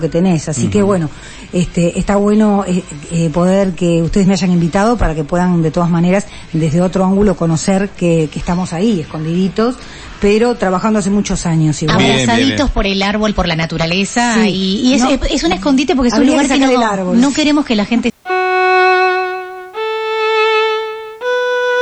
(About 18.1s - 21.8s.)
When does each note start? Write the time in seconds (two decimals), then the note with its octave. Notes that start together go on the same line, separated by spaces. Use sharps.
18.27 F#4
19.75 A4
21.23 B4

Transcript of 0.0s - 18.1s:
que tenés. Así que bueno, este, está bueno eh, eh, poder que ustedes me hayan invitado para que puedan de todas maneras, desde otro ángulo, conocer que, que estamos ahí, escondiditos, pero trabajando hace muchos años. igual. Bien, Abrazaditos bien, bien. por el árbol, por la naturaleza, Sí. y, y es, No. es un escondite porque es un lugar que que no, no queremos que la gente